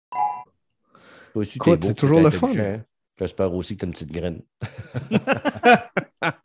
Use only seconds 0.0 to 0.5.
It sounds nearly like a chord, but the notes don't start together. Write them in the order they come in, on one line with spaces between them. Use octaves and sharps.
B5 F#5 G#5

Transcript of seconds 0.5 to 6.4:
Toi aussi, Écoute, t'es beau, c'est toujours le fun. hein. J'espère aussi que t'as une petite graine.